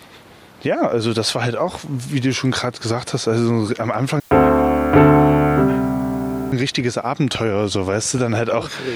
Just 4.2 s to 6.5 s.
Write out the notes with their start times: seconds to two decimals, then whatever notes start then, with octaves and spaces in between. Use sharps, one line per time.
4.31 D2 D3 C4 A4
4.93 D2 D3 C4 A4
5.57 C3 G3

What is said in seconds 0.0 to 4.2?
ja, also das war halt auch, wie du schon gerade gesagt hast, also am Anfang